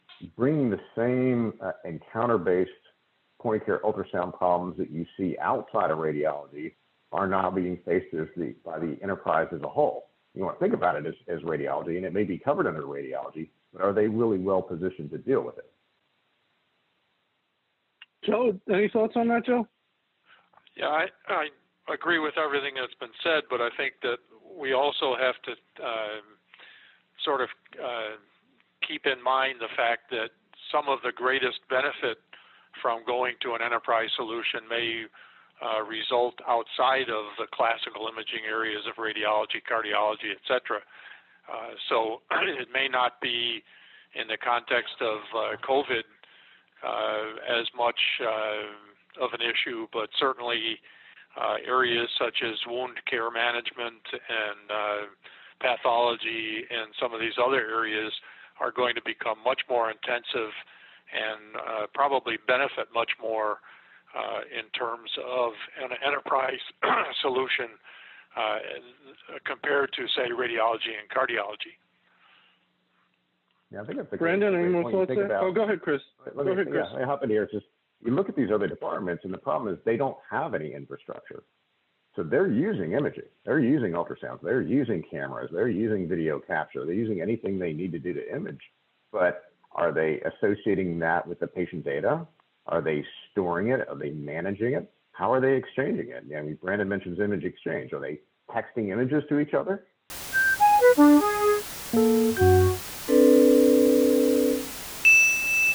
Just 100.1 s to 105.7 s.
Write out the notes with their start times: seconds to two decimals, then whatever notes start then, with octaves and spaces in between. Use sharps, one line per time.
100.33 G6
100.59 G#5
100.81 B4
100.96 D4
101.20 G#4
101.93 A#3 A4
102.37 F#2 F#4 G6
103.08 C4 D4 A4 B4 D5
105.05 E7